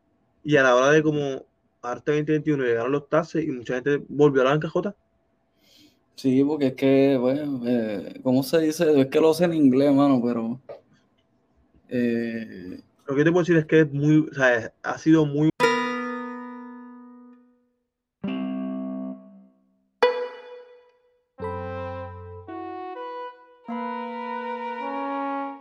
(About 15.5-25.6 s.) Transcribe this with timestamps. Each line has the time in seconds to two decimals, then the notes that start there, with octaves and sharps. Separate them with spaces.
15.60 B3 A#4
18.24 G3 C4
20.03 B4
21.40 F#2 C4 A4 B5
22.48 E4 F#4
22.95 B4
23.68 A#3 A#4 B4 F5 B5
24.81 C#4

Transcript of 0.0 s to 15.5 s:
y a la hora de como arte 2021 llegaron los taxes y mucha gente volvió a la bancarrota Sí, porque es que, bueno, eh, ¿cómo se dice? Es que lo sé en inglés, mano, pero... Eh, lo que te puedo decir es que es muy, o sea, ha sido muy